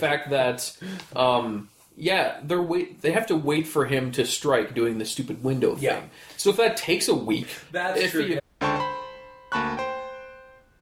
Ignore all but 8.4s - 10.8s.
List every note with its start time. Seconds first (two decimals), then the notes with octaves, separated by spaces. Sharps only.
8.61 C#2 D3 C5 G5 A5 C#6
8.76 C5 B5
9.52 D2 A#3 A5 B5 C#6 F#6
9.77 C5 G5